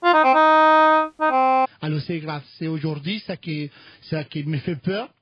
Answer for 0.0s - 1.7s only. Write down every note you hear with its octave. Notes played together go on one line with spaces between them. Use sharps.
F4
D#4
C4
D#4
D#4
C4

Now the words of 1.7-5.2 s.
Alors c'est. C'est aujourd'hui ça qui, ça qui me fait peur.